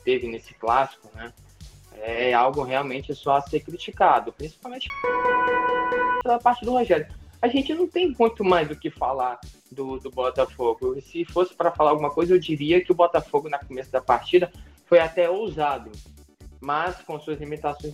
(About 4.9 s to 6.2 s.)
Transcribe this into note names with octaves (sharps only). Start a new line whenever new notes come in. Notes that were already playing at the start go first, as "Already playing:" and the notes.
Already playing: C#6
B4
B4
B4
B4
B4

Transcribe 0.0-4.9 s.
teve nesse clássico, né? É algo realmente só a ser criticado, principalmente